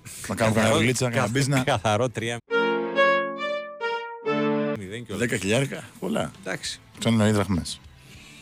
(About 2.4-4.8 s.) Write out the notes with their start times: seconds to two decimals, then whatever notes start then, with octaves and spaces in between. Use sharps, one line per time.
2.51 F3 A3 C#4 A#4
2.95 C#5
3.38 D5
3.81 A#4
4.26 D3 A3 D4 A4